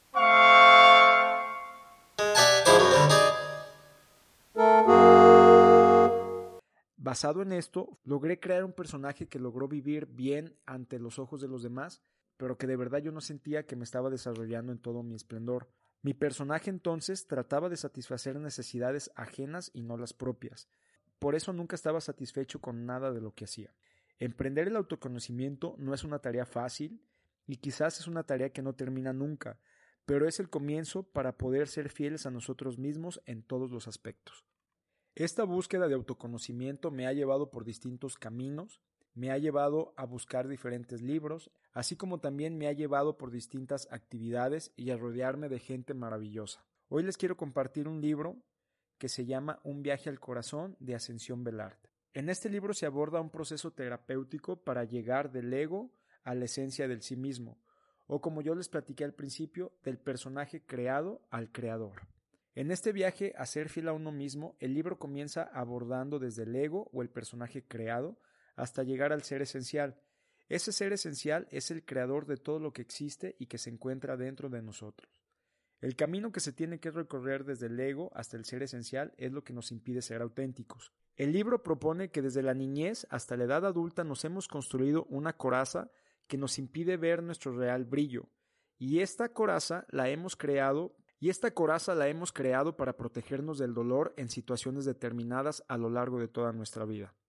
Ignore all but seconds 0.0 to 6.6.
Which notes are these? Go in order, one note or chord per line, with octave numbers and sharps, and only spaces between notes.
A3 C4 F5 C#6
G#3
G4 D5 E5 F#5 G#5 A5
G#2 F3 G#3 E4 C5 D6
F#2 F#3
D3 G3 C4
D#4 G#4 D5
A3 A4 A#4
F#2 A#3 F#4 G#4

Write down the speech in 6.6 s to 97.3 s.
Basado en esto, logré crear un personaje que logró vivir bien ante los ojos de los demás, pero que de verdad yo no sentía que me estaba desarrollando en todo mi esplendor. Mi personaje entonces trataba de satisfacer necesidades ajenas y no las propias. Por eso nunca estaba satisfecho con nada de lo que hacía. Emprender el autoconocimiento no es una tarea fácil y quizás es una tarea que no termina nunca, pero es el comienzo para poder ser fieles a nosotros mismos en todos los aspectos. Esta búsqueda de autoconocimiento me ha llevado por distintos caminos, me ha llevado a buscar diferentes libros, así como también me ha llevado por distintas actividades y a rodearme de gente maravillosa. Hoy les quiero compartir un libro que se llama Un viaje al corazón de Ascensión Belarte. En este libro se aborda un proceso terapéutico para llegar del ego a la esencia del sí mismo, o como yo les platiqué al principio, del personaje creado al creador. En este viaje a ser fiel a uno mismo, el libro comienza abordando desde el ego o el personaje creado hasta llegar al ser esencial. Ese ser esencial es el creador de todo lo que existe y que se encuentra dentro de nosotros. El camino que se tiene que recorrer desde el ego hasta el ser esencial es lo que nos impide ser auténticos. El libro propone que desde la niñez hasta la edad adulta nos hemos construido una coraza que nos impide ver nuestro real brillo, y esta coraza la hemos creado y esta coraza la hemos creado para protegernos del dolor en situaciones determinadas a lo largo de toda nuestra vida.